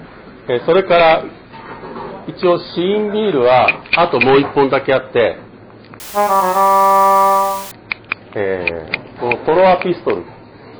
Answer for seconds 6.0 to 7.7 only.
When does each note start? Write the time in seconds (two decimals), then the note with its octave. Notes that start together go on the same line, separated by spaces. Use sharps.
6.16 G#3
6.28 G3
6.41 F#3
6.54 G3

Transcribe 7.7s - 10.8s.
えー、このトロアピストル